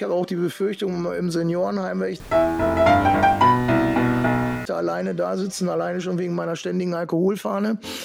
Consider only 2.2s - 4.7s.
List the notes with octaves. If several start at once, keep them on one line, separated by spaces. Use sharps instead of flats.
E2 E5
F1 E5
E5
G2 F5
G5
G1
G5
B2 B5
C2
B2
B1